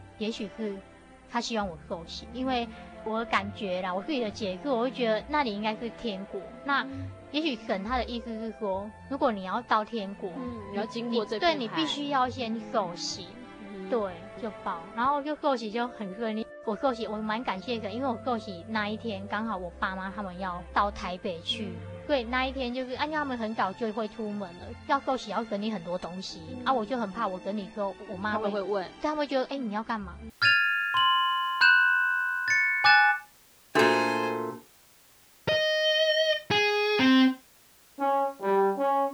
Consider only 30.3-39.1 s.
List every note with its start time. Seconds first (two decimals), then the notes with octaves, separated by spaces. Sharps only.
30.42 F6 G#6 A6 D#7 F7
30.94 C6 F#7
31.61 B5 F#6 G6 E7
32.48 A6 C#7
32.84 G#5 D6 F#6 A6 E7
33.75 A#2 A3 D4 F#4 A4 C5 G#5
35.49 D#5
36.51 G#4
36.99 C4
37.99 C#4
38.42 G3
38.77 C#4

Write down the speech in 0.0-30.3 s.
也许是他希望我受洗，因为我的感觉啦，我自己的解释，我会觉得那里应该是天国。那也许神他的意思是说，如果你要到天国，嗯，你要经过这对，你必须要先受洗。嗯。对，就报，然后就受洗就很顺利。我受洗，我蛮感谢的，因为我受洗那一天刚好我爸妈他们要到台北去，对，那一天就是按照他们很早就会出门了，要受洗要整理很多东西，啊，我就很怕我整理之后我妈会会问，他们会觉得哎、欸、你要干嘛？